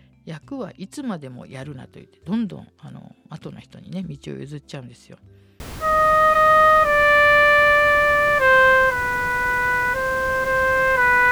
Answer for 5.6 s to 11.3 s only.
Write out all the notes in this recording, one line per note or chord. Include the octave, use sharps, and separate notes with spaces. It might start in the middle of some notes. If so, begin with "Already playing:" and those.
D#5
D#5
D5
C5
B4
C5
C5
B4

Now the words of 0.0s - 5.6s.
役はいつまでもやるなと言ってどんどんあの後の人にね道を譲っちゃうんですよ。